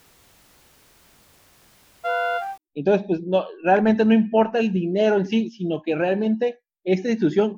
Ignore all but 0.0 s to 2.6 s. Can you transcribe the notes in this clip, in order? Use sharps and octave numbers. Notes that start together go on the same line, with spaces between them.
B4 F5
G5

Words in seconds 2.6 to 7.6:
Entonces, pues no, realmente no importa el dinero en sí, sino que realmente esta institución